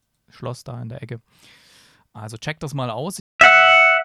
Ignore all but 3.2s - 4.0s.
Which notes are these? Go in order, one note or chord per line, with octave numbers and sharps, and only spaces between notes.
E5 F#5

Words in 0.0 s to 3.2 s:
Schloss da in der Ecke. Also checkt das mal aus.